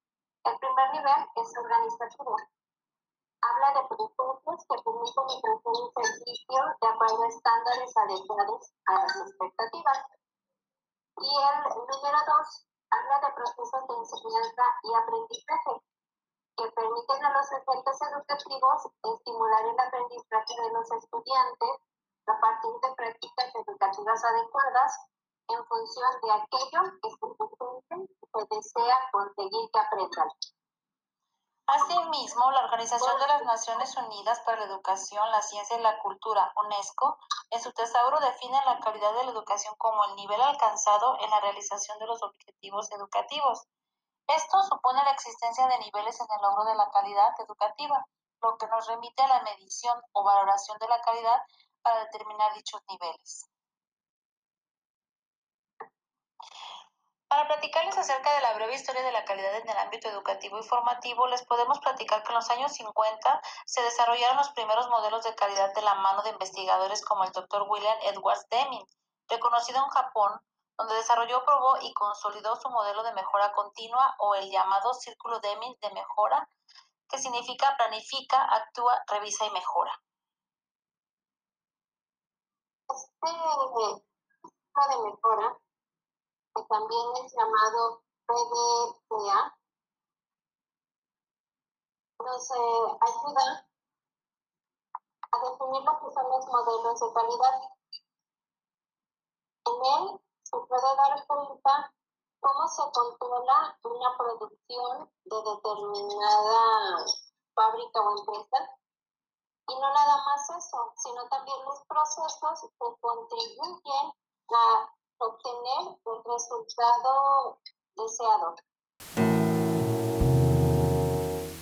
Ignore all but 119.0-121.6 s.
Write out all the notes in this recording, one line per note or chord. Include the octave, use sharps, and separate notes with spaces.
F#2 A2 E3
A#2
E2 C3 D#3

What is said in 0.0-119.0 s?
El primer nivel es organizativo. Habla de procesos que permiten ofrecer un servicio de acuerdo a estándares adecuados a las expectativas. Y el número dos habla de procesos de enseñanza y aprendizaje que permiten a los agentes educativos estimular el aprendizaje de los estudiantes a partir de prácticas educativas adecuadas en función de aquello que se desea conseguir que aprendan. Asimismo, la Organización de las Naciones Unidas para la Educación, la Ciencia y la Cultura, UNESCO, en su tesauro define la calidad de la educación como el nivel alcanzado en la realización de los objetivos educativos. Esto supone la existencia de niveles en el logro de la calidad educativa, lo que nos remite a la medición o valoración de la calidad para determinar dichos niveles. Para platicarles acerca de la breve historia de la calidad en el ámbito educativo y formativo, les podemos platicar que en los años 50 se desarrollaron los primeros modelos de calidad de la mano de investigadores como el Dr. William Edwards Deming, reconocido en Japón, donde desarrolló, probó y consolidó su modelo de mejora continua o el llamado Círculo Deming de mejora, que significa planifica, actúa, revisa y mejora. Este de mejora que también es llamado PDCA, nos eh, ayuda a definir lo que son los modelos de calidad. En él se puede dar cuenta cómo se controla una producción de determinada fábrica o empresa. Y no nada más eso, sino también los procesos que contribuyen a obtener el resultado deseado.